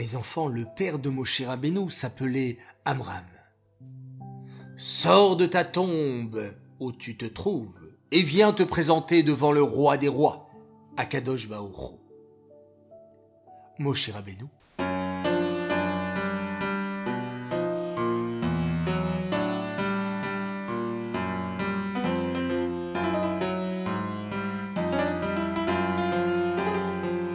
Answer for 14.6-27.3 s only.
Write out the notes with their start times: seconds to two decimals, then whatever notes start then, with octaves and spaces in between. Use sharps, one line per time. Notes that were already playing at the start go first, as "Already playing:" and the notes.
14.79 F#2 C#4
15.24 F3 D4
15.70 F#2 D4
16.16 G3
16.61 G3
17.06 B2
17.51 F3 D#4
17.97 A#2
18.42 E2
18.87 F#3
19.32 A2 D4
19.78 G3
20.23 G3
20.68 A#2
21.14 F#2
21.59 G3
21.95 B3
22.04 F2 C4
22.35 C4
22.50 F3
22.95 F#2 F4
23.04 E4
23.14 D#4
23.23 E4
23.41 F#3
23.86 G#2
24.31 G3
24.76 F2 D#4
24.92 C#4
24.99 D4
25.06 D#4
25.22 G3
25.36 E4
25.56 E4
25.67 F#2 F4
25.98 F4
26.12 F3
26.27 F4
26.57 F#2 G4
26.66 G#4
26.74 G4
27.03 F3